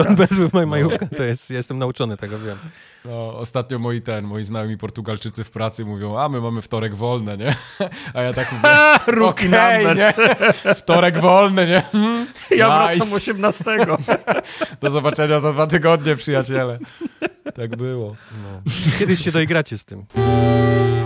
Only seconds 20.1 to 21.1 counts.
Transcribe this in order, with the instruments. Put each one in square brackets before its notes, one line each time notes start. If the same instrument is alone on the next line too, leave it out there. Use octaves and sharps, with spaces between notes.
[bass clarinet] E2 [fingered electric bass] A#2 [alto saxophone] G4